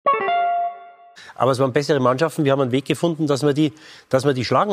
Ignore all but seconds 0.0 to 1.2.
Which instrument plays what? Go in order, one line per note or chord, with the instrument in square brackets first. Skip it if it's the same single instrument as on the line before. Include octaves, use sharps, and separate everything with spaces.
[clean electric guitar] C#5
A4
G4
F5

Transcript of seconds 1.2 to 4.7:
aber es waren bessere Mannschaften. Wir haben einen Weg gefunden, dass wir die, dass wir die schlagen.